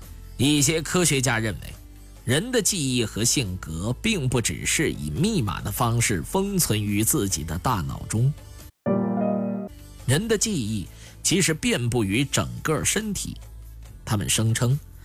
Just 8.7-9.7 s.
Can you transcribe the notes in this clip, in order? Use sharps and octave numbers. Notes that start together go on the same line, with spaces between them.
A#2 G3 A#3 D5
F5
D#5